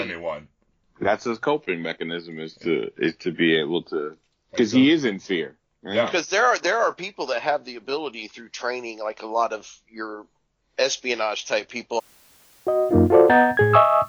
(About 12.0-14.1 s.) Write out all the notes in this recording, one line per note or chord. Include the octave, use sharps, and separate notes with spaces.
F#4 D#5
F#2 A#3 D#4 F4
F4 F#4 A4 C5 D5
B3 D#5 F#5 A#5 G6 A6
A2 G#4 G#6
D#5 E5 G#5 C#6 D#6 E6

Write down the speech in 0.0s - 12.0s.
anyone. That's his coping mechanism is to is to be able to because he is in fear. right? Yeah. because there are there are people that have the ability through training, like a lot of your espionage type people.